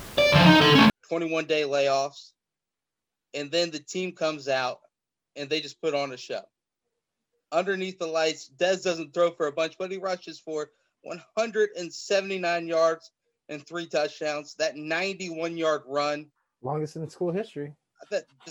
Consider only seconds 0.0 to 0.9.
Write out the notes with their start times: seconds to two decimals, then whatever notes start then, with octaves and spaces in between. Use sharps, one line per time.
0.18 D5
0.32 D2 F3
0.46 D#4
0.61 A4 F#5
0.75 A3 C#4